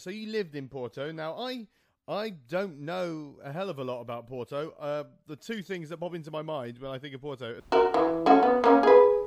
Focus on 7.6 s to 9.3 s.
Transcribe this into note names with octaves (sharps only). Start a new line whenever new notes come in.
F#4 A#4
E3
A3 C#4 F#4
B3
A#3 C#4
G#4 B4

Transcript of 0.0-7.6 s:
So you lived in Porto. Now I I don't know a hell of a lot about Porto. Uh, the two things that pop into my mind when I think of Porto are